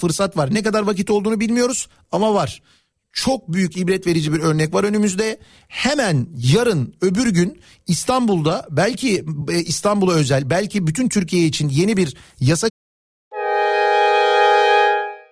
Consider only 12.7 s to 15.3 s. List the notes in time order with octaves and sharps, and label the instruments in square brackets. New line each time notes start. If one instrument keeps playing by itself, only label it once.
[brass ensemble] G#4 A#4 B4 D#5 G5 G#5